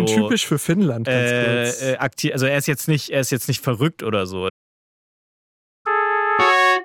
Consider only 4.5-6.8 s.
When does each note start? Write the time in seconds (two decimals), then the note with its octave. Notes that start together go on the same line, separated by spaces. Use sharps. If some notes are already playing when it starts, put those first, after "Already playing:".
5.86 G#4 A4
6.40 F#4 C#5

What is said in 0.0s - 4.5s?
denn typisch für Finnland? Äh, äh, aktiv, also er ist jetzt nicht, er ist jetzt nicht verrückt oder so.